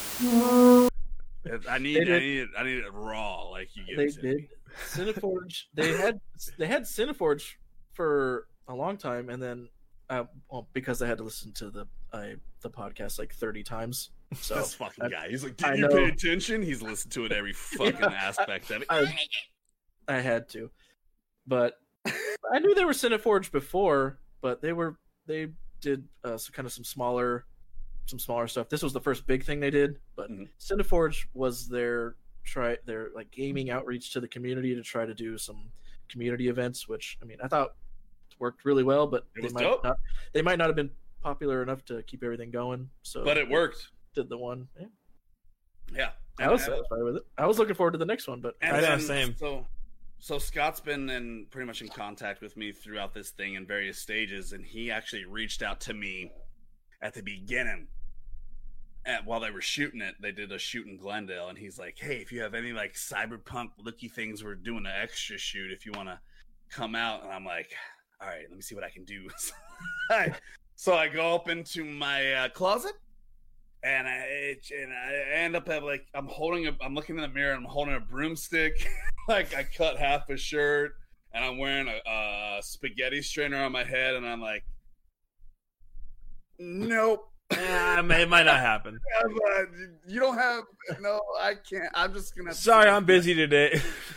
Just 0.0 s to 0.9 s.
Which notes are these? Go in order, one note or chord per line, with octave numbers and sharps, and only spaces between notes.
B3
A#3
B3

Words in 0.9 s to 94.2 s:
I need, They I need, it, I need it raw, like you give they it to did Cineforge. They had they had Cineforge for a long time, and then uh, well, because I had to listen to the I the podcast like thirty times. So this fucking I- guy. He's like, I did you know. pay attention? He's listened to it every fucking Yeah, aspect of it. I, I had to, but I knew they were Cineforge before, but they were they did uh, some kind of some smaller some smaller stuff. This was the first big thing they did, but Mhm. Cineforge was their try their like gaming outreach to the community to try to do some community events, which I mean I thought worked really well, but It they might dope. not they might not have been popular enough to keep everything going. So but it worked. Did the one? Yeah, Yeah. I was satisfied with it. I was looking forward to the next one, but And I know, then, same. So, so Scott's been in pretty much in contact with me throughout this thing in various stages, and he actually reached out to me at the beginning. And while they were shooting it, they did a shoot in Glendale, and he's like, "Hey, if you have any like cyberpunk looky things, we're doing an extra shoot. If you want to come out," and I'm like, "All right, let me see what I can do." So I go up into my uh, closet, and I and I end up at like I'm holding a I'm looking in the mirror I'm holding a broomstick, like I cut half a shirt and I'm wearing a, a spaghetti strainer on my head and I'm like, nope, Eh, it may- it might not happen. You don't have no, I can't. I'm just gonna. Sorry, I'm busy today.